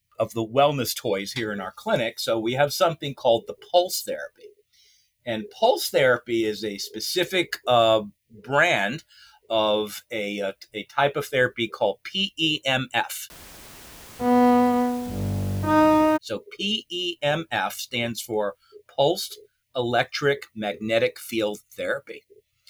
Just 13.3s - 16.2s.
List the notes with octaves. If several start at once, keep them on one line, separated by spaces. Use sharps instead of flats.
B3
G1
D#4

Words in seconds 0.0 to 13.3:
of the wellness toys here in our clinic. So we have something called the pulse therapy, and pulse therapy is a specific uh, brand of a, a, a type of therapy called PEMF.